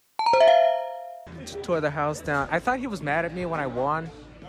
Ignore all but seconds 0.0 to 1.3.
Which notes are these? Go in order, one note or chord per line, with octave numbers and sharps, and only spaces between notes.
A5
A#5
C5
E5
F5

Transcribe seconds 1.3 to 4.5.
tore the house down. I thought he was mad at me when I won,